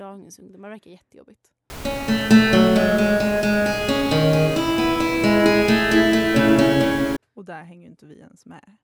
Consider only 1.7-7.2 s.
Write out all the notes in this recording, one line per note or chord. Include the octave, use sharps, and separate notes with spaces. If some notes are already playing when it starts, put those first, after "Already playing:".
C#4
A3
A3
F#3
G#3
G#3
G#3
G#3
G#4
C#4
D#3
G#4
E4
B3
E4
G#3
G#4
A3
E4
A3
C#3
C#4
C#3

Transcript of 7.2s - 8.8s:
Och där hänger ju inte vi ens med.